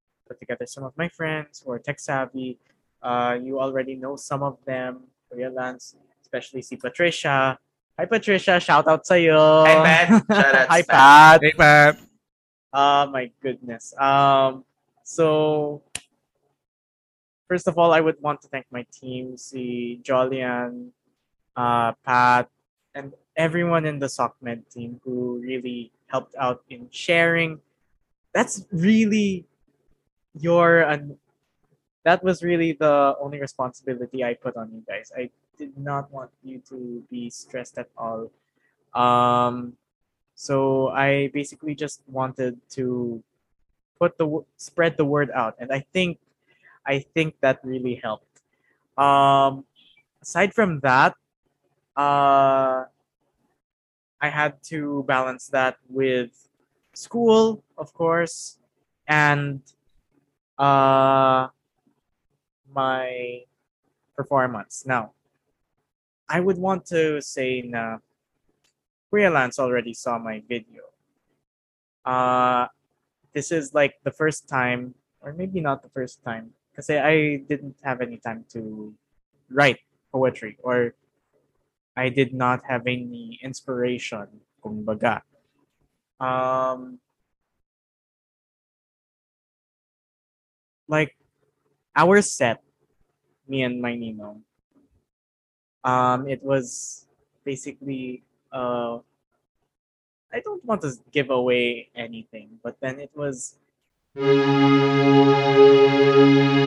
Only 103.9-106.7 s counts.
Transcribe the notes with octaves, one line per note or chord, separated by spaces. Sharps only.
C#3 G#4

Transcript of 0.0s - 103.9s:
put together some of my friends who are tech savvy. Uh, you already know some of them, Kuya Lance, especially si Patricia. Hi Patricia, shout out to you. Hi, Pat. Shout out, Hi Pat. Pat. Hey, Pat. Oh my goodness. Um, so first of all, I would want to thank my team, si Jolian, uh, Pat, and everyone in the SOCMED team who really helped out in sharing. That's really your and that was really the only responsibility I put on you guys. I did not want you to be stressed at all. Um, so I basically just wanted to put the spread the word out, and I think I think that really helped. Um, aside from that, uh, I had to balance that with school, of course, and uh, my performance. Now, I would want to say na Kuya Lance already saw my video. Uh, this is like the first time, or maybe not the first time, because I didn't have any time to write poetry, or I did not have any inspiration, kumbaga. Um, like our set, me and my Nino, um, it was basically uh, I don't want to give away anything, but then it was